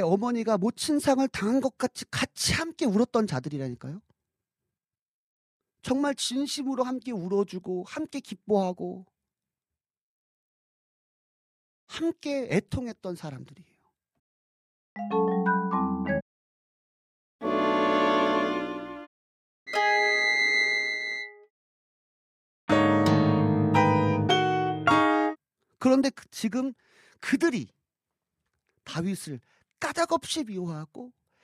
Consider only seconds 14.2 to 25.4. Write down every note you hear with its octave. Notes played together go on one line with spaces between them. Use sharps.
G#3 F5
F#3 C#4 A4 A5
F#3 G3
B5 F#6 G6
E2 G3 C4 A5 C6 D6
D#2 D#3 G#3 C#5 G#6
B1 A3 D4 F4 C#5
G#4 D#5 B6 C7
G#2 D3 A#3 D#4 C#5
A2 D#3
B4 G5 A#5
F#4 F#5 G7
D#4 G#4 F5 A#5 C#6